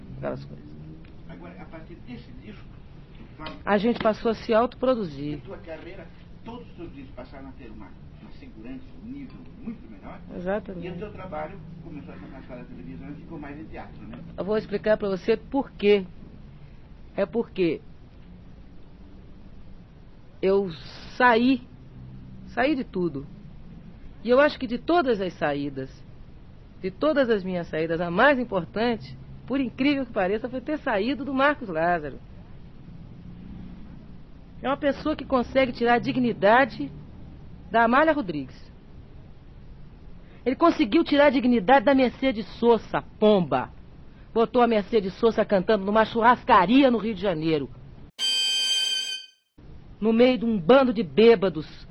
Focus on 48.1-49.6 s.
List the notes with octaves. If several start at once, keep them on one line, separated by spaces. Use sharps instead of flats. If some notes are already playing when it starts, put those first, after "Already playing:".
G6 D#7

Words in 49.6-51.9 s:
no meio de um bando de bêbados